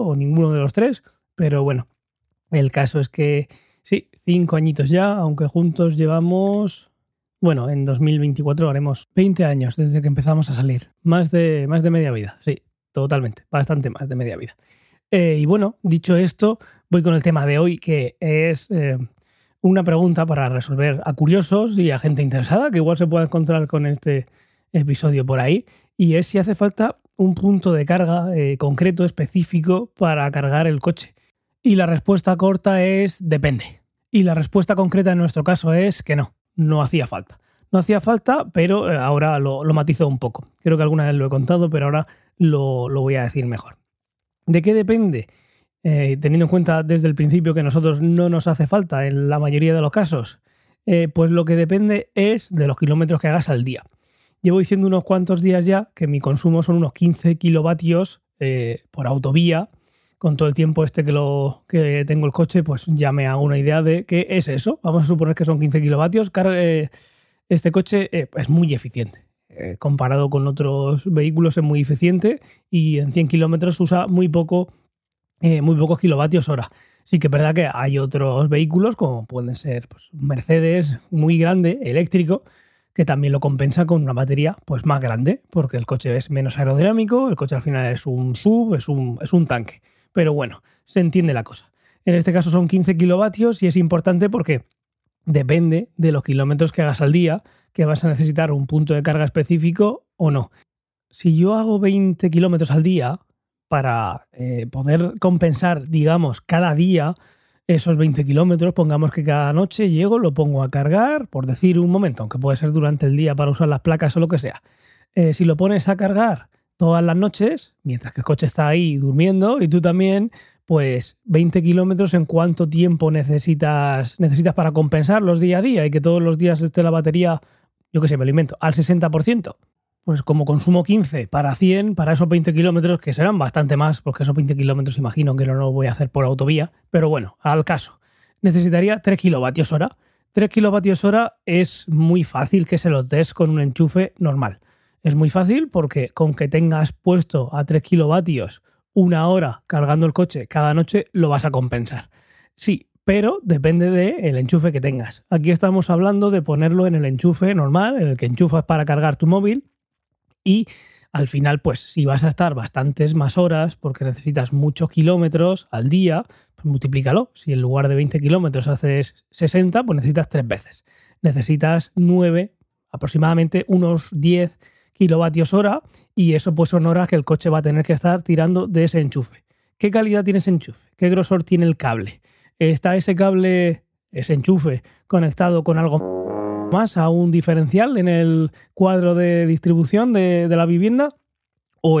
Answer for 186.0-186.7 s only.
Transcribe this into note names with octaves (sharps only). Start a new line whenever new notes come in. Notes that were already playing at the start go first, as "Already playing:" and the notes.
Already playing: F#2
G#2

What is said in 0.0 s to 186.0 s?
o ninguno de los tres, pero bueno, el caso es que sí, cinco añitos ya, aunque juntos llevamos bueno, en 2024 haremos 20 años desde que empezamos a salir. Más de, más de media vida, sí, totalmente, bastante más de media vida. Eh, y bueno, dicho esto, voy con el tema de hoy, que es eh, una pregunta para resolver a curiosos y a gente interesada, que igual se pueda encontrar con este episodio por ahí, y es si hace falta un punto de carga eh, concreto, específico, para cargar el coche. Y la respuesta corta es depende. Y la respuesta concreta en nuestro caso es que no no hacía falta. No hacía falta, pero eh, ahora lo, matizo un poco. Creo que alguna vez lo he contado, pero ahora lo, voy a decir mejor. ¿De qué depende? Eh, teniendo en cuenta desde el principio que nosotros no nos hace falta en la mayoría de los casos, eh, pues lo que depende es de los kilómetros que hagas al día. Llevo diciendo unos cuantos días ya que mi consumo son unos 15 kilovatios por autovía con todo el tiempo este que, lo, que tengo el coche, pues ya me hago una idea de qué es eso. Vamos a suponer que son 15 kilovatios. Eh, este coche eh, es muy eficiente. Eh, comparado con otros vehículos es muy eficiente y en 100 kilómetros usa muy poco, muy pocos kilovatios hora. Sí que es verdad que hay otros vehículos, como pueden ser pues, Mercedes muy grande, eléctrico, que también lo compensa con una batería pues, más grande, porque el coche es menos aerodinámico, el coche al final es un sub, es un, es un tanque. Pero bueno, se entiende la cosa. En este caso son 15 kilovatios y es importante porque depende de los kilómetros que hagas al día que vas a necesitar un punto de carga específico o no. Si yo hago 20 kilómetros al día para eh, poder compensar, digamos, cada día esos 20 kilómetros, pongamos que cada noche llego, lo pongo a cargar, por decir un momento, aunque puede ser durante el día para usar las placas o lo que sea. Eh, si lo pones a cargar todas las noches, mientras que el coche está ahí durmiendo y tú también, pues 20 kilómetros en cuánto tiempo necesitas, necesitas para compensar los día a día y que todos los días esté la batería, yo qué sé, me alimento, al 60%. Pues como consumo 15 para 100, para esos 20 kilómetros, que serán bastante más, porque esos 20 kilómetros imagino que no lo voy a hacer por autovía, pero bueno, al caso, necesitaría 3 kilovatios hora. 3 kilovatios hora es muy fácil que se los des con un enchufe normal. Es muy fácil porque con que tengas puesto a 3 kilovatios una hora cargando el coche cada noche, lo vas a compensar. Sí, pero depende del enchufe que tengas. Aquí estamos hablando de ponerlo en el enchufe normal, en el que enchufas para cargar tu móvil y al final, pues si vas a estar bastantes más horas porque necesitas muchos kilómetros al día, pues multiplícalo. Si en lugar de 20 kilómetros haces 60, pues necesitas tres veces. Necesitas 9, aproximadamente unos 10 kilovatios hora y eso pues son horas que el coche va a tener que estar tirando de ese enchufe. ¿Qué calidad tiene ese enchufe? ¿Qué grosor tiene el cable? ¿Está ese cable, ese enchufe, conectado con algo